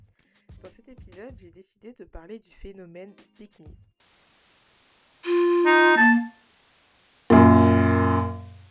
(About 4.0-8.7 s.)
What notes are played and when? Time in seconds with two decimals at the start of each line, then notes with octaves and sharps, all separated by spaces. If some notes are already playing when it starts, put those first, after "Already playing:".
5.25 F4
5.65 D#4
5.97 A#3 A5
7.30 F#2 A#2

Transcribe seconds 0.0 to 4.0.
Dans cet épisode, j'ai décidé de parler du phénomène pick.